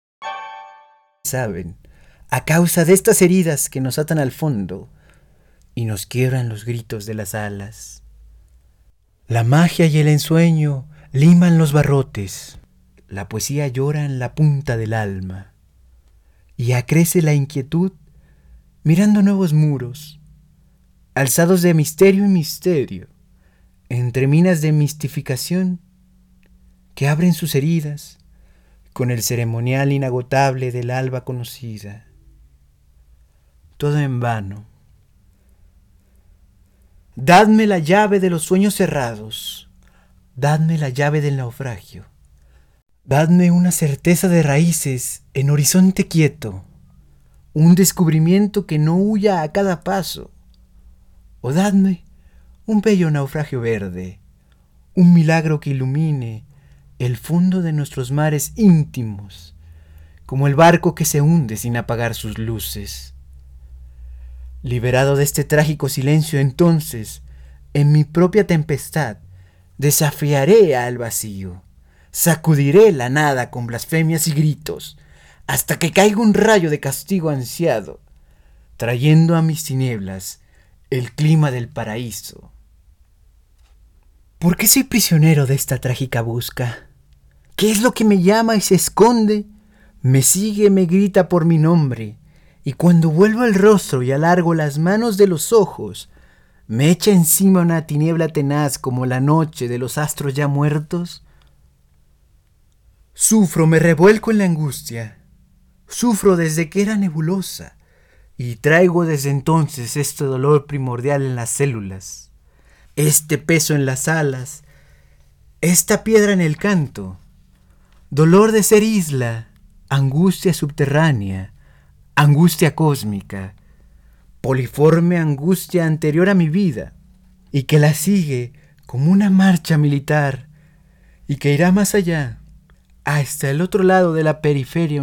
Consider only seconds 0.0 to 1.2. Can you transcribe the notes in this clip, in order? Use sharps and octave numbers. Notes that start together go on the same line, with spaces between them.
D5 G5 A5 C#6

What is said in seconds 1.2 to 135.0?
saben, a causa de estas heridas que nos atan al fondo, y nos quiebran los gritos de las alas. La magia y el ensueño liman los barrotes, la poesía llora en la punta del alma, y acrece la inquietud mirando nuevos muros, alzados de misterio en misterio, entre minas de mistificación que abren sus heridas con el ceremonial inagotable del alba conocida. Todo en vano. Dadme la llave de los sueños cerrados, dadme la llave del naufragio, dadme una certeza de raíces en horizonte quieto, un descubrimiento que no huya a cada paso, o dadme un bello naufragio verde, un milagro que ilumine el fondo de nuestros mares íntimos, como el barco que se hunde sin apagar sus luces. Liberado de este trágico silencio, entonces, en mi propia tempestad, desafiaré al vacío, sacudiré la nada con blasfemias y gritos, hasta que caiga un rayo de castigo ansiado, trayendo a mis tinieblas el clima del paraíso. ¿Por qué soy prisionero de esta trágica busca? ¿Qué es lo que me llama y se esconde? Me sigue, me grita por mi nombre, y cuando vuelvo el rostro y alargo las manos de los ojos, me echa encima una tiniebla tenaz como la noche de los astros ya muertos? Sufro, me revuelco en la angustia. Sufro desde que era nebulosa. Y traigo desde entonces este dolor primordial en las células, este peso en las alas, esta piedra en el canto, dolor de ser isla, angustia subterránea, angustia cósmica, poliforme angustia anterior a mi vida, y que la sigue como una marcha militar, y que irá más allá, hasta el otro lado de la periferia